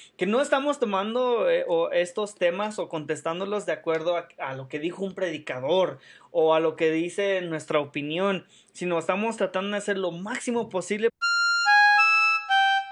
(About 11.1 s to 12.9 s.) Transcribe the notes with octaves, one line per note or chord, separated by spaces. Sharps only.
F6
G#5
E6
G5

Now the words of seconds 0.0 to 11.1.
que no estamos tomando eh, estos temas o contestándolos de acuerdo a, lo que dijo un predicador o a lo que dice nuestra opinión, sino estamos tratando de hacer lo máximo posible